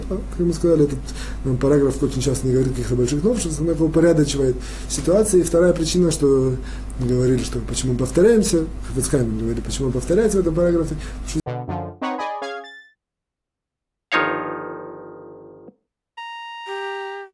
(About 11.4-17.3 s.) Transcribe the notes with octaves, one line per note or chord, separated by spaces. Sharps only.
B2 D3
F#2 D3 F3
C4 D#4 B4 C#5 F#5
G#4 D5 D#5 G#5 B5
C#4 G#4 F5 G#6
A6
G1 D#3 F3 D#4 C#5 F5
A#5
G4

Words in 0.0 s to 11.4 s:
А, как мы сказали, этот ну, параграф очень часто не говорит каких-то больших новшеств, но упорядочивает ситуацию. И вторая причина, что мы говорили, что почему мы повторяемся, Хафицкайм говорили, почему повторяется в этом параграфе, потому что